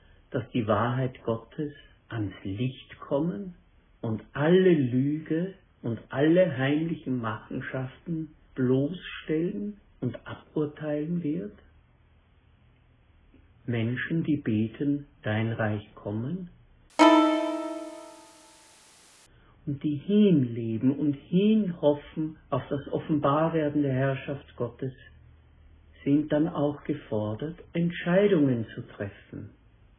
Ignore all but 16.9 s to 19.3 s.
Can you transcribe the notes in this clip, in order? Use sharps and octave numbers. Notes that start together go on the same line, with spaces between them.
D#4 E4 A4